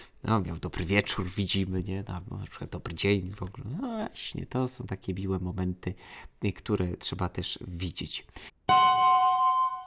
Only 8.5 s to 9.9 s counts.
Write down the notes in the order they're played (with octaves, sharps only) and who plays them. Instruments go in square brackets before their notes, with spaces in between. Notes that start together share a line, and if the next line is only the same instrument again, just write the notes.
[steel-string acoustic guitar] F#5 [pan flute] C6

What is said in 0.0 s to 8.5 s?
No, miał dobry wieczór, widzimy, nie? No, na przykład dobry dzień w ogóle. No właśnie, to są takie miłe momenty, y, które trzeba też widzieć.